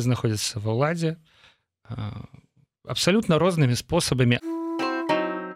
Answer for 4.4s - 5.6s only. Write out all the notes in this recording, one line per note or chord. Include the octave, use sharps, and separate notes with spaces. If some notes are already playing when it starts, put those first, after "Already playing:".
E4
C4 F#4 C5
F#3 C4 D#4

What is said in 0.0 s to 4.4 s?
знаходзяцца ва ўладзе абсалютна рознымі спосабамі